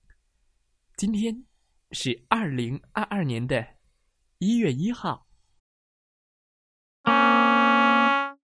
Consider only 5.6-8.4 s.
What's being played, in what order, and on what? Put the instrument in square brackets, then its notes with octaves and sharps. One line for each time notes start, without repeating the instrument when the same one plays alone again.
[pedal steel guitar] A#3 C4 [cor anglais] C#4